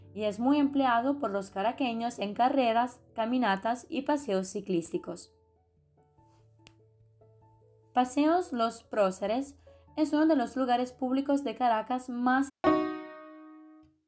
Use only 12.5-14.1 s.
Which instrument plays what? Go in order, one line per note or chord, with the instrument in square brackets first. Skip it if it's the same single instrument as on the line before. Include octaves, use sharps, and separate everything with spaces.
[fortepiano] D#4 F#4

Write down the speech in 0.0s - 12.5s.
y es muy empleado por los caraqueños en carreras, caminatas y paseos ciclísticos. Paseos Los Próceres es uno de los lugares públicos de Caracas más